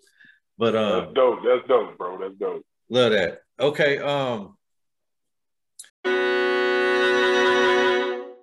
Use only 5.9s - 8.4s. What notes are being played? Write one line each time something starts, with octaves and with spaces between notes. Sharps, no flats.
B3 C#4 F#4